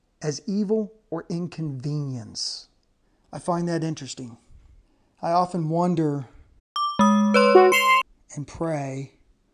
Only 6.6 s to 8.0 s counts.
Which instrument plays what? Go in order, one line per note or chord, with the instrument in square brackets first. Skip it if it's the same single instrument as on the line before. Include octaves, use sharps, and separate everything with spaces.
[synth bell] D6
G#3 D#6
B4 C#5 C6
[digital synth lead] F#4
[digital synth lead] C6 [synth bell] C#7 E7 F7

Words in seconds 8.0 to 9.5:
and pray